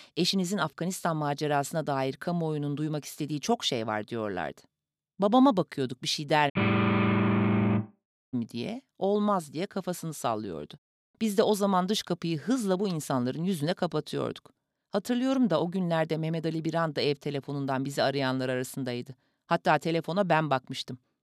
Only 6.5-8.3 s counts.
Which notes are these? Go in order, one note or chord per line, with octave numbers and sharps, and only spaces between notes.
A2 G3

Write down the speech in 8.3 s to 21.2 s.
mi diye, olmaz diye kafasını sallıyordu. Biz de o zaman dış kapıyı hızla bu insanların yüzüne kapatıyorduk. Hatırlıyorum da o günlerde Mehmet Ali Biran da ev telefonundan bizi arayanlar arasındaydı. Hatta telefona ben bakmıştım.